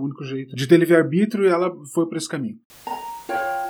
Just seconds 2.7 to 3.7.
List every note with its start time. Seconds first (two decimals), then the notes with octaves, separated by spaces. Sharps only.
2.87 A#5
3.29 F4 C#5 G5